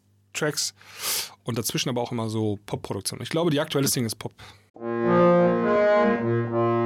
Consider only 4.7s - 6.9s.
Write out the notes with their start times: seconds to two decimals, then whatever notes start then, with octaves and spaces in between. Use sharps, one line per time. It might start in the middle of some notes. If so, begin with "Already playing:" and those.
4.77 A#2
5.05 F3
5.33 A#2
5.62 G#3
5.90 A#2
6.19 A#2
6.48 A#2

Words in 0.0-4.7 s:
Tracks und dazwischen aber auch immer so Pop-Produktion. Ich glaube, die aktuelle Single ist Pop.